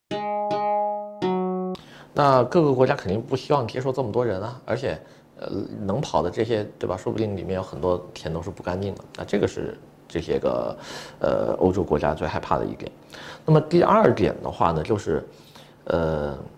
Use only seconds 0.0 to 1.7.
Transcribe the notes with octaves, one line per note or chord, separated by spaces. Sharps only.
G#3
G#3
F#3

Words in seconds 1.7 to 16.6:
那各个国家肯定不希望接受这么多人啊，而且，呃，能跑的这些，对吧？说不定里面有很多钱都是不干净的。那这个是这些个，呃，欧洲国家最害怕的一点。那么第二点的话呢，就是，呃，